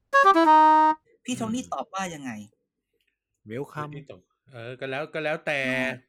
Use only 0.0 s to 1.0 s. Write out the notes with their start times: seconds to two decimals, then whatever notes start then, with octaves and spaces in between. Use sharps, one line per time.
0.14 C#5
0.24 G4
0.35 E4
0.46 D#4